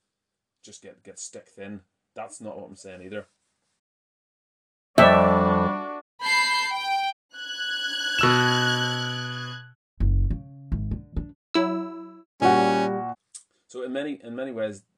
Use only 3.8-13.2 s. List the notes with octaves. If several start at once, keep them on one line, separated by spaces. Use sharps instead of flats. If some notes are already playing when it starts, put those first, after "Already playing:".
F2 G3 D4 F#4 D5 E5
A5 B5 G6 C7
G5
F#6 G#6
B2 E6 E7
F#1
C#3
G#1
D3
D4
F#3 E4 E6
A#2 G3 C#4 F#4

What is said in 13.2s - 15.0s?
So in many in many ways,